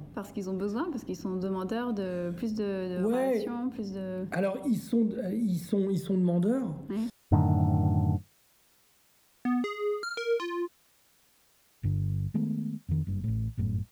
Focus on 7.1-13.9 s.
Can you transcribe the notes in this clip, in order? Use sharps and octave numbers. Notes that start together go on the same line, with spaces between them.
F#2 A2 D3 D#3
B3
G#4
F6
A#4
F4
G1 G2 D3
D#3 G#3 A3 B3
F2 D#3
F#1 G2
A1 A2
G1 F#2 A2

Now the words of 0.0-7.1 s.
Parce qu'ils ont besoin, parce qu'ils sont demandeurs de plus de, relations, plus de. Alors ils sont, ils sont, ils sont demandeurs,